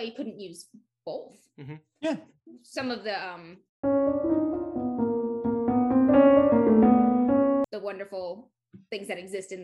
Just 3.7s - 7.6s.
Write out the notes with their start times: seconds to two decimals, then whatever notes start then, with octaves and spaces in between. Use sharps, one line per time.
3.83 C#4
4.07 D4
4.23 E4
4.29 D#4
4.53 F4
4.76 B3
4.98 A#3
5.45 A#3
5.68 B3
5.90 C4
6.09 D4
6.13 C#4
6.37 D4
6.52 A#3
6.67 A3
6.82 B3
7.28 C#4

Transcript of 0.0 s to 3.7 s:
you couldn't use both. Yeah. Some of the um